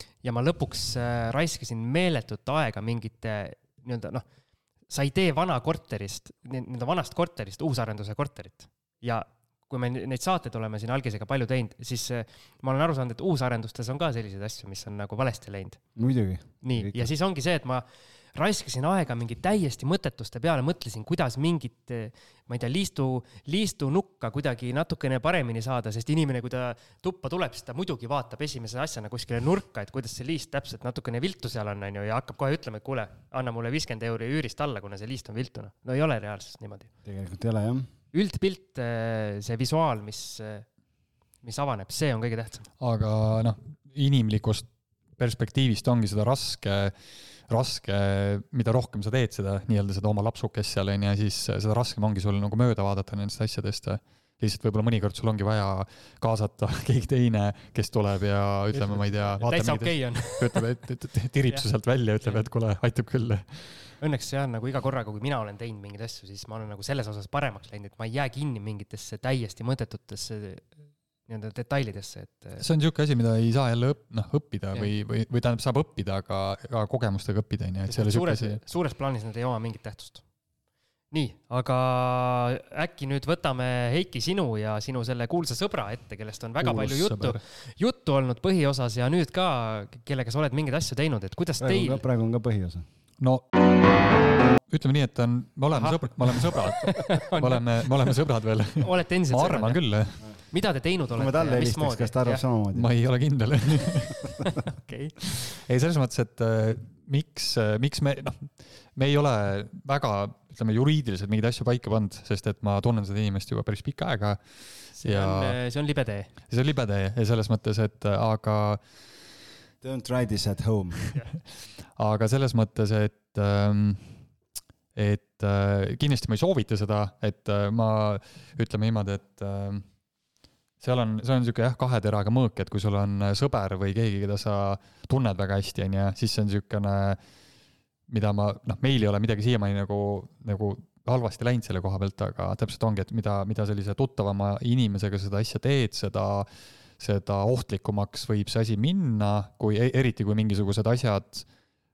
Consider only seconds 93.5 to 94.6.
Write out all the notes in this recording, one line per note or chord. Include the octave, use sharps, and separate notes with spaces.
F#2 F#3 B3 D4
A1 G2 E3
E2 D3 A3
B2 A3 C4 F#4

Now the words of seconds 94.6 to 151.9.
ütleme nii, et on, me oleme sõbrad, me oleme sõbrad me oleme, me oleme sõbrad veel. olete endiselt sõbrad? ma arvan küll, jah mida te teinud olete? kui ma talle helistaks, kas ta arvab samamoodi? ma ei ole kindel okei. ei, selles mõttes, et äh, miks, äh, miks me, noh, me ei ole väga, ütleme juriidiliselt mingeid asju paika pannud, sest et ma tunnen seda inimest juba päris pikka aega. see ja, on, äh, see on libe tee. see on libe tee ja selles mõttes, et aga. Don't try this at home aga selles mõttes, et ähm, et äh, kindlasti ma ei soovita seda, et äh, ma ütleme niimoodi, et äh, seal on, see on niisugune jah, kahe teraga mõõk, et kui sul on äh, sõber või keegi, keda sa tunned väga hästi, on ju, siis see on niisugune, mida ma, noh, meil ei ole midagi siiamaani nagu, nagu halvasti läinud selle koha pealt, aga täpselt ongi, et mida, mida sellise tuttavama inimesega seda asja teed, seda, seda ohtlikumaks võib see asi minna, kui e-, eriti, kui mingisugused asjad